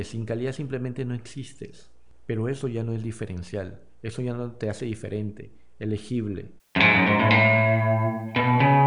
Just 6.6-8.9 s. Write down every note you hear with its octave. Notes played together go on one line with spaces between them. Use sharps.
F#2
G#2
F#2
G#2
A2
G#2
A2
B2
C#3